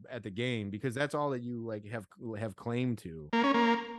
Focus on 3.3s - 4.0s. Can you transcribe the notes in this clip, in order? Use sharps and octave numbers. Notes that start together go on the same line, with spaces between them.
A#3
C#4
A#3